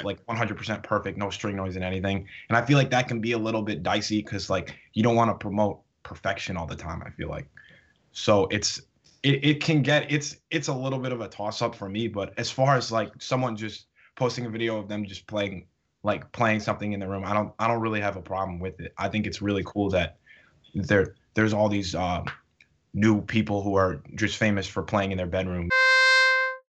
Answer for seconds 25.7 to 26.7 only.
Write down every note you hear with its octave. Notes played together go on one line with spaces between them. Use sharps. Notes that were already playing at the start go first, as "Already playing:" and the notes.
Already playing: C5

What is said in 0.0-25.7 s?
like 100% perfect no string noise and anything and i feel like that can be a little bit dicey because like you don't want to promote perfection all the time i feel like so it's it, it can get it's it's a little bit of a toss up for me but as far as like someone just posting a video of them just playing like playing something in the room i don't i don't really have a problem with it i think it's really cool that they're there's all these uh, new people who are just famous for playing in their bedroom.